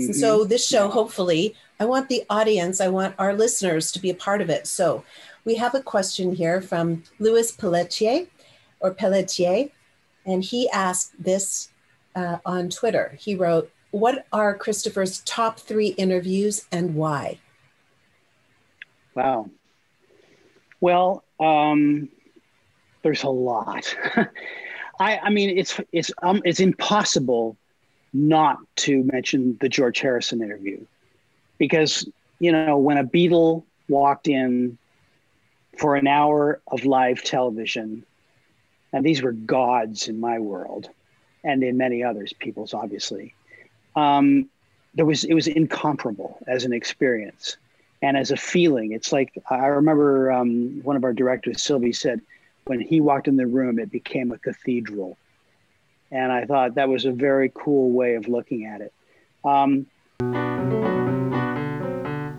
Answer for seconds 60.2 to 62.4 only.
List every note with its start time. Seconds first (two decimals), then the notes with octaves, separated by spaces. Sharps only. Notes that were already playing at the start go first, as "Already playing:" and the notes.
Already playing: B2
60.33 B3 D4 F#4
60.58 C3 F#3
60.71 A3
60.82 F#3 B3 D4 F#4
60.95 B2
61.06 C3 F#3
61.31 B2 B3 D4 F#4
61.56 D3
61.80 F#3 C4
62.05 D3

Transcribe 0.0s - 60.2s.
Mm-hmm. And so mm-hmm. this show, hopefully, I want the audience, I want our listeners to be a part of it. So we have a question here from Louis Pelletier or Pelletier, and he asked this uh, on Twitter. He wrote, What are Christopher's top three interviews and why? Wow. Well, um, there's a lot. I, I mean, it's it's um, it's impossible not to mention the George Harrison interview because you know when a Beatle walked in for an hour of live television and these were gods in my world and in many others people's obviously um, there was it was incomparable as an experience and as a feeling it's like i remember um, one of our directors sylvie said when he walked in the room it became a cathedral. And i thought that was a very cool way of looking at it. Um,